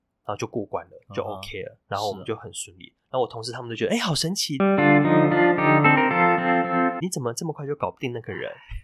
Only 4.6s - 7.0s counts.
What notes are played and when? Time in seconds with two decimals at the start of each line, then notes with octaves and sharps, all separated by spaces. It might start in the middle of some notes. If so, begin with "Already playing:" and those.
Already playing: G3
4.78 D3 D4 F4
5.04 F3 D#4
5.31 F3 D4 F4
5.58 D3 D#4 G4
5.84 C4 A4
5.97 A#4
6.11 F3 F4 A4
6.38 C4
6.65 C4